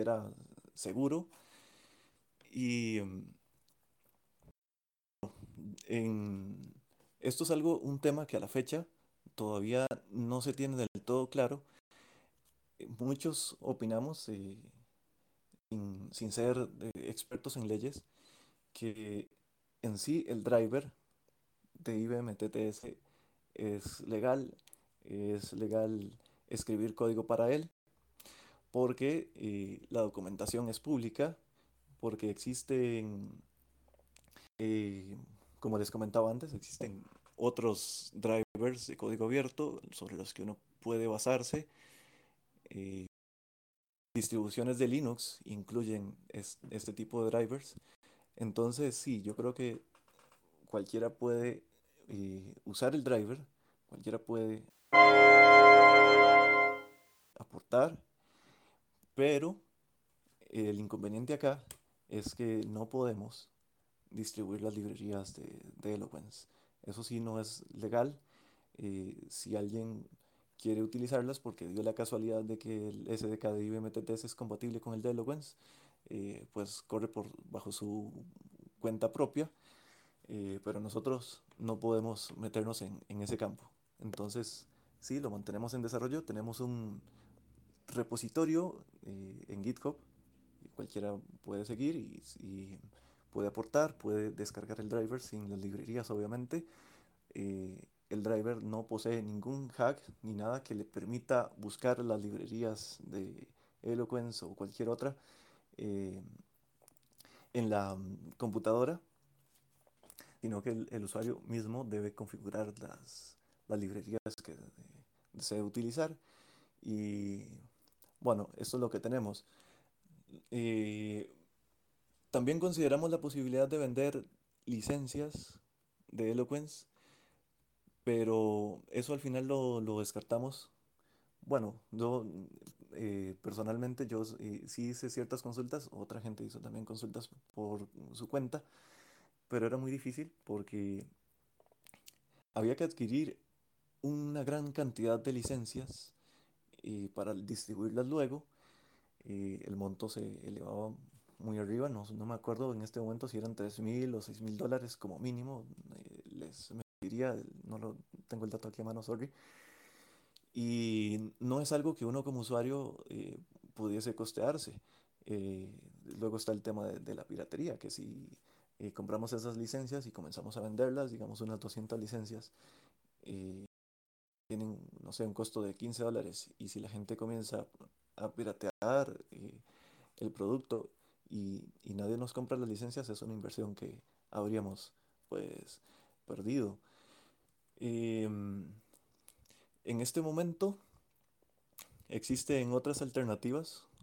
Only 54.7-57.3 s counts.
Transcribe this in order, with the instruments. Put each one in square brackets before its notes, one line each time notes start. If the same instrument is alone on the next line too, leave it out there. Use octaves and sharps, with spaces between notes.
[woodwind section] G#2 C#3 F5 C6